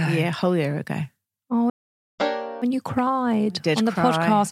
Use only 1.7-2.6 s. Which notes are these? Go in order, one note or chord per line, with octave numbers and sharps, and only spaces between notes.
A#3 D4 G4 A#4 C#5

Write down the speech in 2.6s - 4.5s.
and you cried on the cry. podcast.